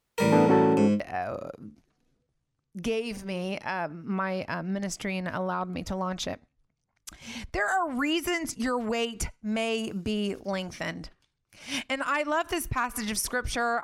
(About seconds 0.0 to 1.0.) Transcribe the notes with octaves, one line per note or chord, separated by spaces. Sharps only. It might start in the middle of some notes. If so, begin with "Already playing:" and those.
A1 G3 A#4
B3 D4 A4
C#4 F#4 A4
G#2